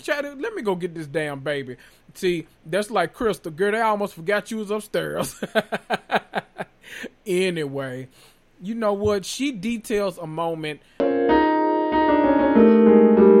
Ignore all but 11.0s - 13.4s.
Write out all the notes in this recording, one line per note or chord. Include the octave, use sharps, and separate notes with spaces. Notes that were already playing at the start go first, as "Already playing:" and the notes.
Already playing: C4 C#4 F4 A#4 C#5 F5
D#4 F4 G#4 C5 D#5
D#4
D4
C#4
C#4
A3 D#4 G4 A#4
G#3
G3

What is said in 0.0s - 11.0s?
child? Let me go get this damn baby. See, that's like Crystal. Girl, I almost forgot you was upstairs. anyway, you know what? She details a moment